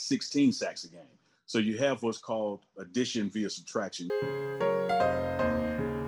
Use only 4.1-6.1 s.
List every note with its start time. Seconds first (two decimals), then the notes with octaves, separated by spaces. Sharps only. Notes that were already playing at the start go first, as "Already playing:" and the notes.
Already playing: G#4 C5
4.22 C#3
4.60 F#3 A#4 C#5
4.89 F5
5.00 F1 C5 D#5
5.39 D#2 C5 D#5
5.78 C#3